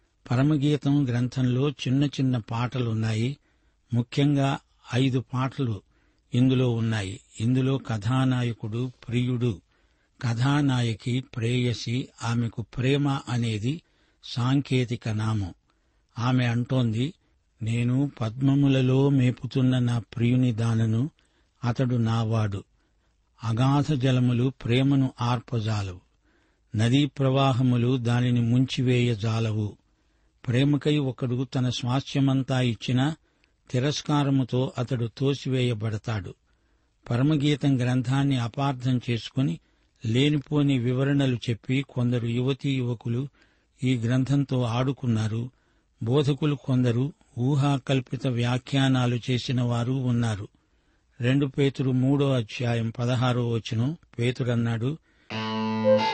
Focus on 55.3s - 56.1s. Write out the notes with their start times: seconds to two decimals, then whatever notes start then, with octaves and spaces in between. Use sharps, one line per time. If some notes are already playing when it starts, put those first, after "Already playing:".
55.31 A2
55.84 C5
55.99 G#4 A#4 A5